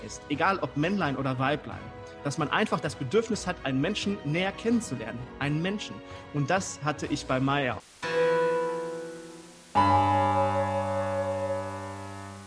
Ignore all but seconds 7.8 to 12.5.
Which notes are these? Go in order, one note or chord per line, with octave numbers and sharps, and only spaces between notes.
E3 F3 B3 E4 F#4 A4
G2 C#5 G#5 B5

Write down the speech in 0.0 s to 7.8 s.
ist, egal ob Männlein oder Weiblein dass man einfach das Bedürfnis hat, einen Menschen näher kennenzulernen. Einen Menschen. Und das hatte ich bei Maya.